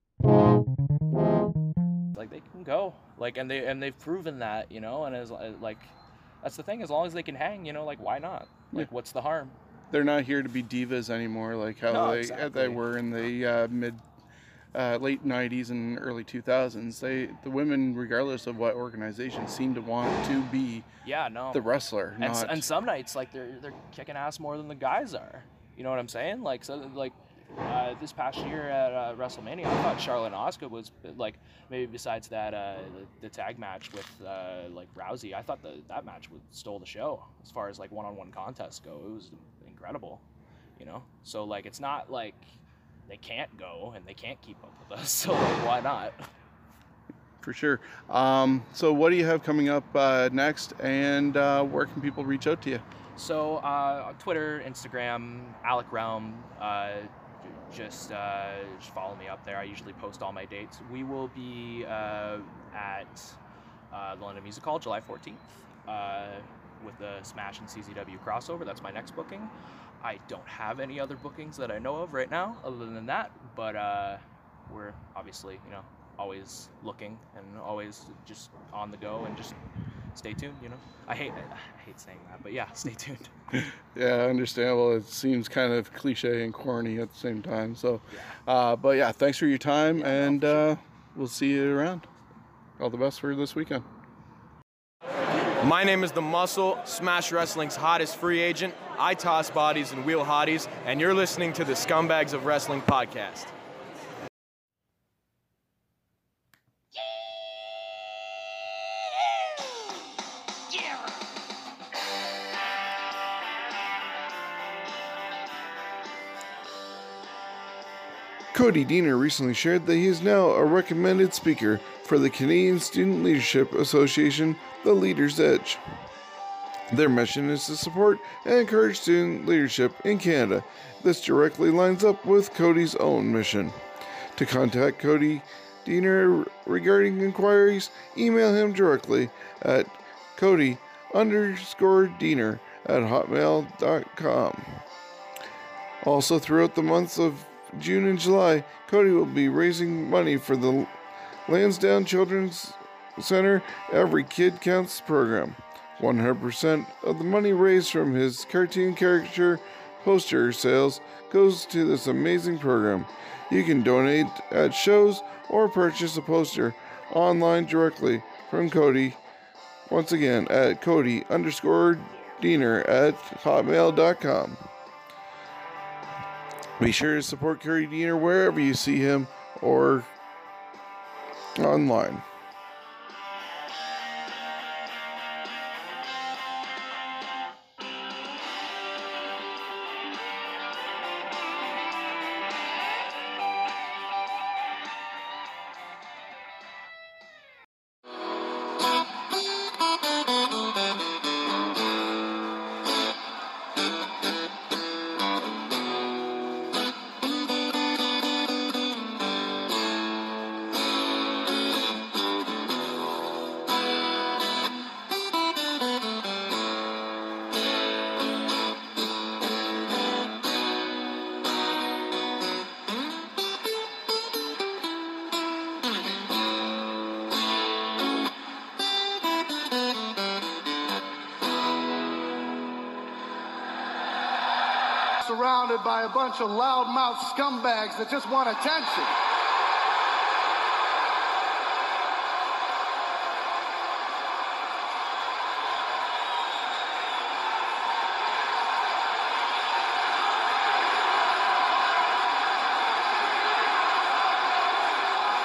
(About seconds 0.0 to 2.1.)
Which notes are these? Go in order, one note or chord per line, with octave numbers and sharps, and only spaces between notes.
B2
G#2 C3 F3 G#3
B2
C3
C#3
D3
D#3
E2 C3 F3 G#3
E3
D#3
F3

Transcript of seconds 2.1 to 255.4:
Like, they can go. Like, and they and they've proven that. You know, and as like. That's the thing. As long as they can hang, you know, like why not? Like, what's the harm? They're not here to be divas anymore, like how No, they exactly. they were in the uh, mid. Uh, late '90s and early 2000s, they the women, regardless of what organization, seem to want to be Yeah, no. the wrestler, and, not and some nights like they're they're kicking ass more than the guys are. You know what I'm saying? Like so like uh, this past year at uh, WrestleMania, I thought Charlotte and Asuka was like maybe besides that uh, the, the tag match with uh, like Rousey, I thought the, that match would stole the show as far as like one-on-one contests go. It was incredible, you know. So like it's not like they can't go and they can't keep up with us. So like, why not? for sure. Um, so, what do you have coming up uh, next, and uh, where can people reach out to you? So uh, on Twitter, Instagram, Alec Realm, uh, just, uh, just follow me up there. I usually post all my dates. We will be uh, at uh, the London Music Hall July 14th uh, with the Smash and CZW crossover. That's my next booking. I don't have any other bookings that I know of right now, other than that. But uh, we're obviously, you know, always looking and always just on the go and just stay tuned. You know, I hate I hate saying that, but yeah, stay tuned. Yeah, understandable. It seems kind of cliche and corny at the same time. So, uh, but yeah, thanks for your time, and uh, we'll see you around. All the best for this weekend. My name is The Muscle, Smash Wrestling's hottest free agent. I toss bodies and wheel hotties, and you're listening to the Scumbags of Wrestling podcast. Cody Deaner recently shared that he is now a recommended speaker for the Canadian Student Leadership Association, The Leader's Edge. Their mission is to support and encourage student leadership in Canada. This directly lines up with Cody's own mission. To contact Cody Deaner regarding inquiries, email him directly at Cody underscore Deaner at hotmail.com. Also, throughout the months of June and July, Cody will be raising money for the Lansdowne Children's Center Every Kid Counts program. 100% of the money raised from his cartoon caricature poster sales goes to this amazing program. You can donate at shows or purchase a poster online directly from Cody. Once again, at Cody underscore Deaner at hotmail.com. Be sure to support Cody Deaner wherever you see him or online. Bunch of loudmouth scumbags that just want attention.